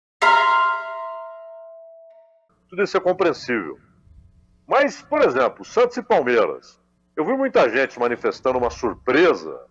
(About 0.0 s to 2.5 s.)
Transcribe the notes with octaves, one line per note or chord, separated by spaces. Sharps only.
E5 A#5 C6 F6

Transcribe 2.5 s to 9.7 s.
tudo isso é compreensível. Mas, por exemplo, Santos e Palmeiras, eu vi muita gente manifestando uma surpresa.